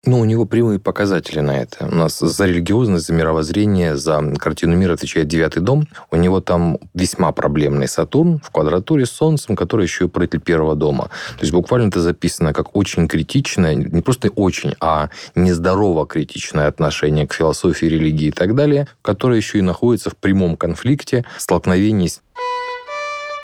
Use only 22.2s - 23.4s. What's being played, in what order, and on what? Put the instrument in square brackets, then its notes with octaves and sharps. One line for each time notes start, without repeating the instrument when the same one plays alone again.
[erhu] B4
D5